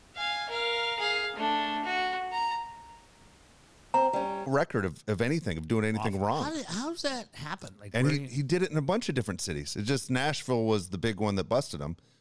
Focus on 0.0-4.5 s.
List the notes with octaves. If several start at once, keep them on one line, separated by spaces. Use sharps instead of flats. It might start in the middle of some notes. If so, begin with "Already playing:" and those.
F5 G#5
A#4 F5
G#4 F5
A3 D4
F#4
A#5
C4 A#5
G3 C#4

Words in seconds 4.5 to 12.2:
record of, of anything of doing anything How wrong. did, how's that happen? Like, and he, he did it in a bunch of different cities. It just Nashville was the big one that busted him.